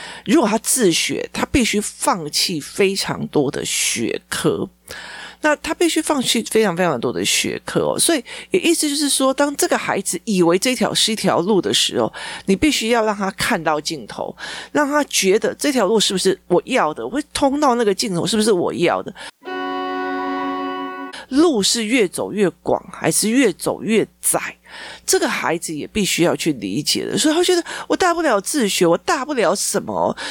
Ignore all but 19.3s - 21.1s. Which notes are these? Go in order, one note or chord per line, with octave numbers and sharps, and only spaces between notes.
C#4 F#4 B5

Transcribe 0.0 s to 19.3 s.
如果他自学，他必须放弃非常多的学科。那他必须放弃非常非常多的学科哦，所以也意思就是说，当这个孩子以为这条是一条路的时候，你必须要让他看到尽头，让他觉得这条路是不是我要的，会通到那个尽头是不是我要的？